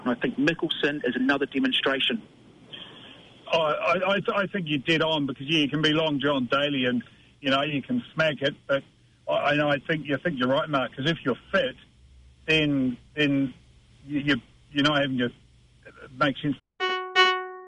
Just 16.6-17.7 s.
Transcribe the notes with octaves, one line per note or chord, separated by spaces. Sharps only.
F#4
F#4